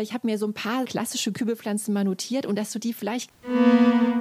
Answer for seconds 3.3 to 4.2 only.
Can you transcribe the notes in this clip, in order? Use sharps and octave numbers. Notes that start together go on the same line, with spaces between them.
A#3 B3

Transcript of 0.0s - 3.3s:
ich habe mir so ein paar klassische Kübelpflanzen mal notiert und dass du die vielleicht